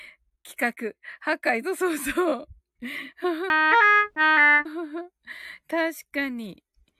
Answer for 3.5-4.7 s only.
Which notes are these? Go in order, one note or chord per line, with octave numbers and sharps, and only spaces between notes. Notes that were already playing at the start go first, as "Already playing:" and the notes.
Already playing: D#4
A#4
G#4
D#4
D4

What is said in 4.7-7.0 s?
確かに。